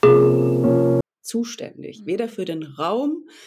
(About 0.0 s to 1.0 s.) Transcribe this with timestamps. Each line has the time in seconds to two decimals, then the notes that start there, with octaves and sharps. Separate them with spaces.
0.03 C3 F3 A#3 C#4 G#4
0.64 C3 F3 A#3 C#4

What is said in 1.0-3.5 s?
zuständig, mhm. weder für den Raum